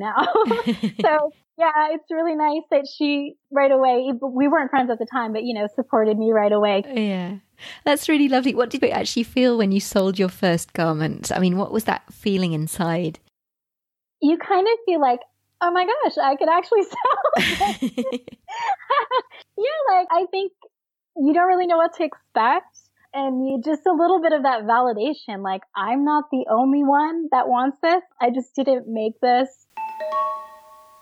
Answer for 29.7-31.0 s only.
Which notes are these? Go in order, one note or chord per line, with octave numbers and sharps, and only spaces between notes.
A5
A5
D#5
C#6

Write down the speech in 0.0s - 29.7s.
now. so yeah, it's really nice that she right away, we weren't friends at the time, but you know, supported me right away. Yeah. That's really lovely. What did you actually feel when you sold your first garment? I mean, what was that feeling inside? You kind of feel like, oh my gosh, I could actually sell. yeah, like I think you don't really know what to expect. And you just a little bit of that validation, like I'm not the only one that wants this. I just didn't make this